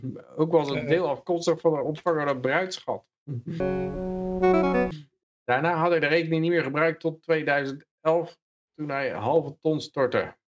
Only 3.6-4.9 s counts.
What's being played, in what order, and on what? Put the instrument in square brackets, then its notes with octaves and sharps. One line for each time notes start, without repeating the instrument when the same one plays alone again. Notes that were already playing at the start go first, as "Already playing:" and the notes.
Already playing: [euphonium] C#3 [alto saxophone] F#3
[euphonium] F#3
[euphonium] F#3 [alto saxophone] F#4
[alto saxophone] E4
C#4
B3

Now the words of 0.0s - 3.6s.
Ook was het deel afkomstig van de ontvanger bruidschat.